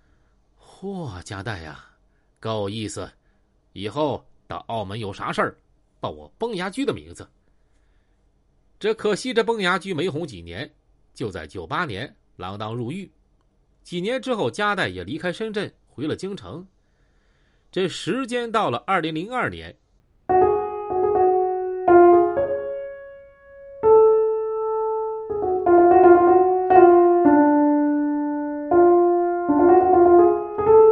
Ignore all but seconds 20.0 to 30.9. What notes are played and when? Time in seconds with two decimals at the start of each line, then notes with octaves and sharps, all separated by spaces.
20.29 F#4
20.41 G#4
20.90 F#4
21.03 G#4
21.15 F#4
21.88 F4
22.12 G#4
22.37 C#5
23.83 A4
25.30 G#4
25.42 F#4
25.66 F4
25.78 F4
25.91 F#4
26.03 F4
26.15 F4
26.27 F#4
26.70 F#4
26.76 F4
27.25 D4
28.71 F4
29.49 D4
29.59 F4
29.69 F#4
29.81 F#4
29.93 F4
30.06 F4
30.18 G#4
30.58 G#4
30.66 A4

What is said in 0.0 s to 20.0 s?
嚯，加代呀，够意思！以后到澳门有啥事儿，报我崩牙驹的名字。这可惜这崩牙驹没红几年，就在九八年锒铛入狱。几年之后，加代也离开深圳，回了京城。这时间到了二零零二年，